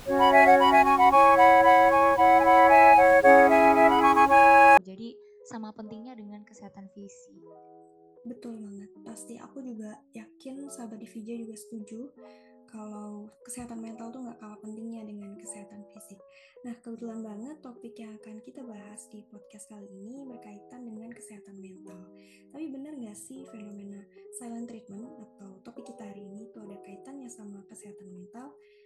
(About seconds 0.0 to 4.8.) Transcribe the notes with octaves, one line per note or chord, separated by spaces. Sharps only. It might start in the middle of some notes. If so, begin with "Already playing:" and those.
C#4 F#4 C#5
F#5 B5
E5 G#5
C#5 F#5
F#5 B5
E5 G#5
G#5 C#6
F#5 B5
E4 C#5 G#5 C#6
F#5 B5
F#5 B5
G#5 C#6
E4 C#5 F#5 B5
G#5
F#5 B5
E5 G#5
C#5 F#5
C#4 E4 G#4 C#5 F#5
E5 G#5
E5 G#5
F#5 B5
G#5 C#6
G#5 C#6
E4 C#5 G#5 C#6